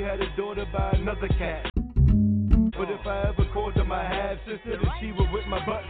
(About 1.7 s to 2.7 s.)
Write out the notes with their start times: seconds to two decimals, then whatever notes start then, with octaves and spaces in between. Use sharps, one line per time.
1.77 B3
1.96 C#2 C3
2.08 G2 G#3
2.51 F#3 A3